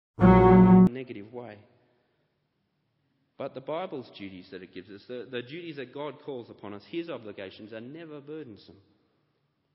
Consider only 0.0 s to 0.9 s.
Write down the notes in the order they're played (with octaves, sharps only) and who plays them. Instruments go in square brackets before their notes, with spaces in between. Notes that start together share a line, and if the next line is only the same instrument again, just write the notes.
[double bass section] A#1 F#3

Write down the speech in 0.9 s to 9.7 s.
negative way. But the Bible's duties that it gives us, the, the duties that God calls upon us, His obligations, are never burdensome.